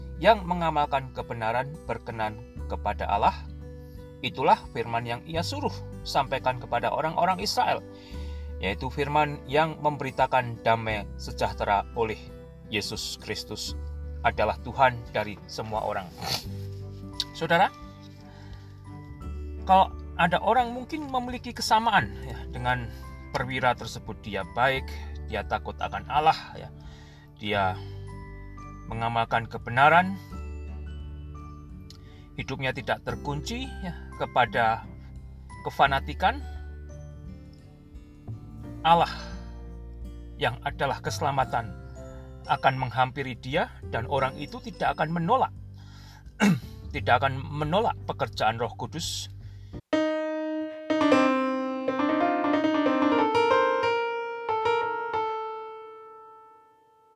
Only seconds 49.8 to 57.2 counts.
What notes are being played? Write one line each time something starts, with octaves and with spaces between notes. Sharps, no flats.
D#4
D#4
D4
C4
C4
D4
D#4
F4
D4
D#4
D#4
D4
C4
D4
A#4
A4
A#4
C5
A#4
A4
A#4
A#4
A4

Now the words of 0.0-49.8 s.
yang mengamalkan kebenaran berkenan kepada Allah, itulah firman yang Ia suruh sampaikan kepada orang-orang Israel, yaitu firman yang memberitakan damai sejahtera oleh Yesus Kristus adalah Tuhan dari semua orang. Saudara, kalau ada orang mungkin memiliki kesamaan ya, dengan perwira tersebut, dia baik, dia takut akan Allah, ya, dia mengamalkan kebenaran, hidupnya tidak terkunci ya, kepada kefanatikan, Allah yang adalah keselamatan akan menghampiri dia dan orang itu tidak akan menolak tidak akan menolak pekerjaan Roh Kudus